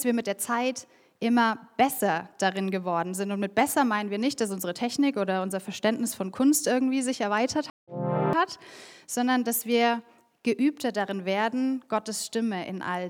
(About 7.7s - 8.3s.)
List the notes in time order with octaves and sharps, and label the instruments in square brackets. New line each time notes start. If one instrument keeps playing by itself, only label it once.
[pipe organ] C3 D#3 G3 C4 [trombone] F3